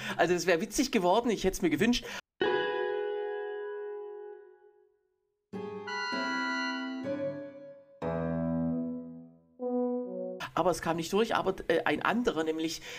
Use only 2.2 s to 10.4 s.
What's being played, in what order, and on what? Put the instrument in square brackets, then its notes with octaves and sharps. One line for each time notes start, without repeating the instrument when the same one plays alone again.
[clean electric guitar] F#4 G#4 B4
[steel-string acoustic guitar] A3 G4 G#4
[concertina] B5 F6 F#6
[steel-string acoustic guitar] A3 C4 E4
D3 C#5 D5
E2
[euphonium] B3
F#3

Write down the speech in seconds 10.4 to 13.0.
aber es kam nicht durch. Aber äh, ein anderer, nämlich